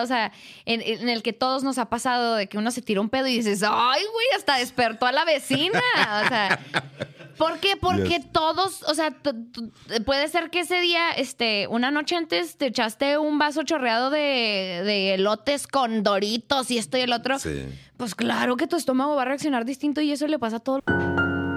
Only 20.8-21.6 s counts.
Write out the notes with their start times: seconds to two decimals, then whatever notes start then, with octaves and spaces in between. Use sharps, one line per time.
20.87 F#2 C#3 F3 F#6
21.18 F6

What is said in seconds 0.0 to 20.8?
o sea, en, en el que todos nos ha pasado de que uno se tira un pedo y dices, ay, güey, hasta despertó a la vecina, o sea, ¿Por qué? Porque Yes. todos, o sea, puede ser que ese día, este, una noche antes te echaste un vaso chorreado de, de elotes con doritos y esto y el otro. Sí. Pues claro que tu estómago va a reaccionar distinto y eso le pasa a todos